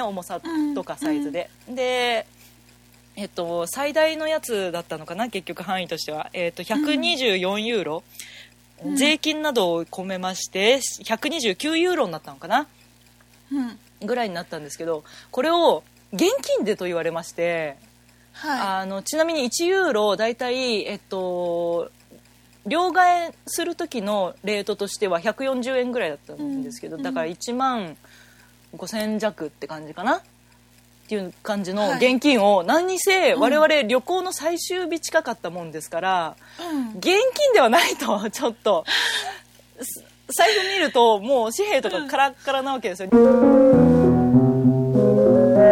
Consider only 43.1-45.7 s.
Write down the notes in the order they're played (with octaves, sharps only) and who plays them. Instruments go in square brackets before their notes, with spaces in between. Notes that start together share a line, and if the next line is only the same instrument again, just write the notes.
[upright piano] A#3 [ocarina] A#4
[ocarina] C5
B4
[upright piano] C#4
[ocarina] C5
[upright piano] E2 [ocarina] B4
[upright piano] B2
C3
C3
[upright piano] G#3 [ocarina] B4
[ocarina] C5
[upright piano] B2
[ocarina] C#5
[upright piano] G3 [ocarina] D#5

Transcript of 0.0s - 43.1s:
重さとかサイズで、で えっと最大のやつだったのかな結局範囲としては、えっと124ユーロ、税金などを込めまして129ユーロになったのかな？うん。ぐらいになったんですけどこれを現金でと言われまして、はあのちなみに1ユーロ大体えっと 両替する時のレートとしては140円ぐらいだったんですけど、うん。だから1万 5000弱って感じかな？っていう感じのはい。現金を何にせ我々旅行の最終日近かったもんですから、現金ではないと ちょっと。す財布見るともう紙幣とかカラッカラなわけですよ。